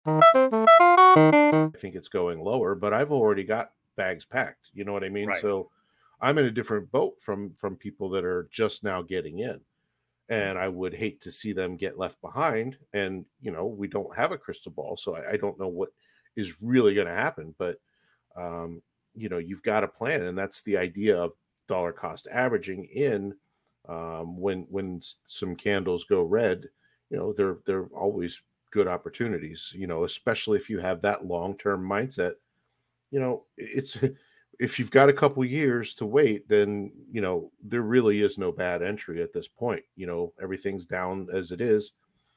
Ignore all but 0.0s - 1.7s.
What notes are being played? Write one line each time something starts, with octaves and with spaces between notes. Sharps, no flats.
D#3
E5
C4
A3
E5
F4
F#4
D#3
D4
D#3